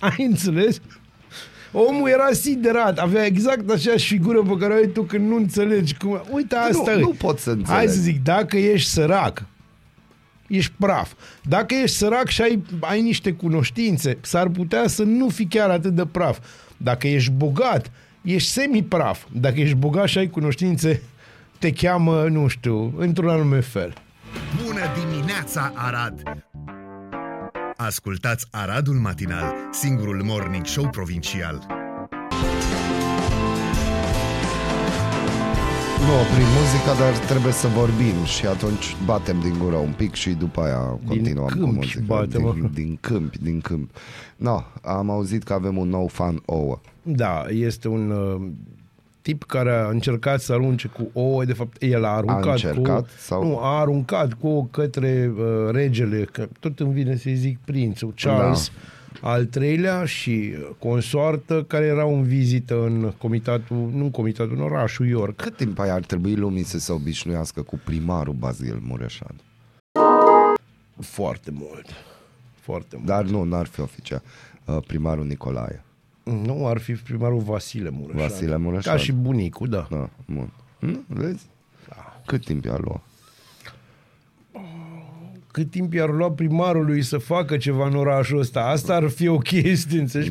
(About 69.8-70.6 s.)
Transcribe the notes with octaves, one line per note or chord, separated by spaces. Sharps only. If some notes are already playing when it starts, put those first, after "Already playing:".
G#3 B3 D#4 A#4
A#4
G#4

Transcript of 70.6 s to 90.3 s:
Foarte mult. Foarte mult. Dar nu, n-ar fi oficial. Uh, primarul Nicolae. Nu, ar fi primarul Vasile Mureșan. Vasile Mureșan. Ca și bunicul, da. Da, bun. Hm? Vezi? Cât timp i-a luat? Cât timp i-ar lua primarului să facă ceva în orașul ăsta? Asta ar fi o chestie, înțelegi?